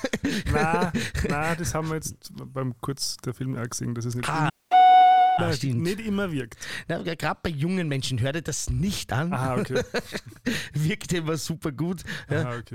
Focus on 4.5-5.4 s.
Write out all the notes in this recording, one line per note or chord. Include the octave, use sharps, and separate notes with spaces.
F#5